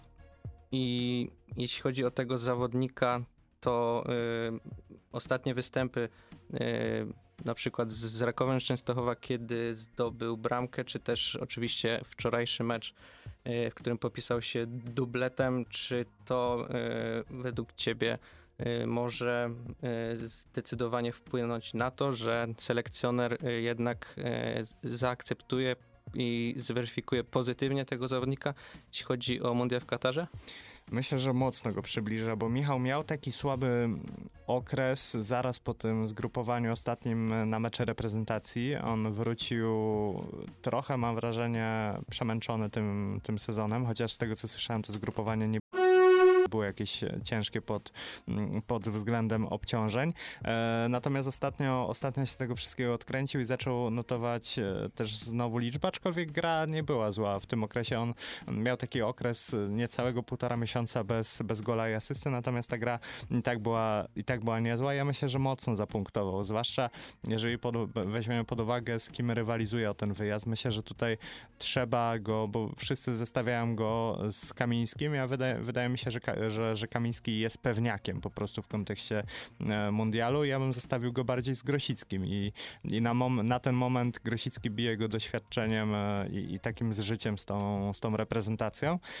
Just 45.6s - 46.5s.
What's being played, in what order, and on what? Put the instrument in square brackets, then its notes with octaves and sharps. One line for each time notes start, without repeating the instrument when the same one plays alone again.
[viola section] F#4